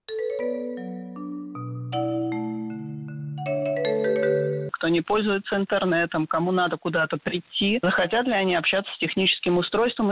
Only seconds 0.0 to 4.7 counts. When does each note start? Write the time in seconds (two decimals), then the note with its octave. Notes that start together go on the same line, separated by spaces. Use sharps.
0.09 A4
0.19 B4
0.30 C#5
0.39 B3 B4 D5
0.77 F#3
1.16 D4
1.55 B2
1.92 E4 D5 F#5
2.32 A3
2.70 D3
3.08 D3
3.38 F#5
3.46 D4 C#5 E5
3.66 C#5 E5
3.77 B4
3.85 A3 A4 C#5
4.04 G4 B4
4.16 C#5
4.23 D3 G4 B4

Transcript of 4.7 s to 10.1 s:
кто не пользуется интернетом, кому надо куда-то прийти. Захотят ли они общаться с техническим устройством